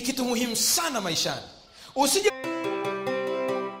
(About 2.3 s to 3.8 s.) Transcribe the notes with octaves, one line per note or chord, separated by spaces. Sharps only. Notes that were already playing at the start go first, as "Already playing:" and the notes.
Already playing: C4
E4
G3
G3
C4
E4
G3